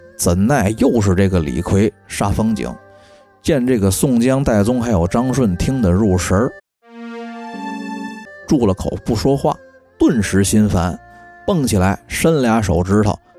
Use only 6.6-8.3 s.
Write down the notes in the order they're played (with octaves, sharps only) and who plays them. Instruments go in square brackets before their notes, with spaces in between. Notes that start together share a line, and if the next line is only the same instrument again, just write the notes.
[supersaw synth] A#3
A5
[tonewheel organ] G3 A3 C#4